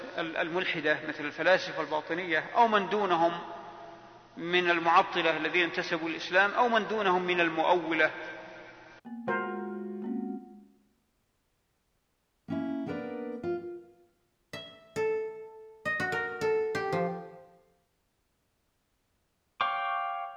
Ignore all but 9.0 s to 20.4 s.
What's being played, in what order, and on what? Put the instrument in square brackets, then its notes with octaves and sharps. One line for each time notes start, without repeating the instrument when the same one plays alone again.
[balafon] A#3 B3
[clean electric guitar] G#3 F4 F#4 [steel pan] A#4 C5
[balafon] A#3 C4 C#4
[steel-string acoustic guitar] A#3 C#4 E4
A#3 B3 D4 A#4 B4 D5
F4
[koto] E5
A4
D#5
F#4
A#4
A4
G4
F3
[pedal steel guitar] C#5 F5 G5 C#6 D6